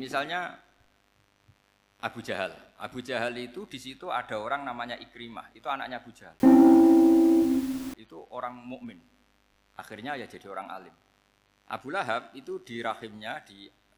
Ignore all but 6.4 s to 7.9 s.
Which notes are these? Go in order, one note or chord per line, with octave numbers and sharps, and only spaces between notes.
C4 C#4 E4